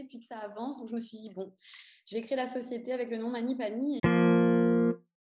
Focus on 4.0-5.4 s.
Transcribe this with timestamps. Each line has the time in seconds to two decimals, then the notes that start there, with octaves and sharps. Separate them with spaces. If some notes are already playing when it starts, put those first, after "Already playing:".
4.04 F3 A#3